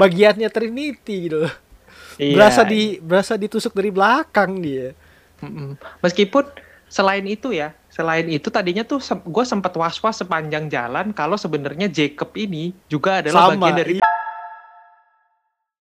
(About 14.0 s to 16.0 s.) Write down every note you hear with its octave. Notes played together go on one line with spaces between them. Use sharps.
F5 A5 E6 G#6